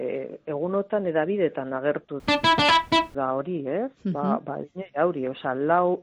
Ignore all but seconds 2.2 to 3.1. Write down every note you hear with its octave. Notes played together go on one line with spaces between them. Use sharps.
D4
E4
D4
E4
E4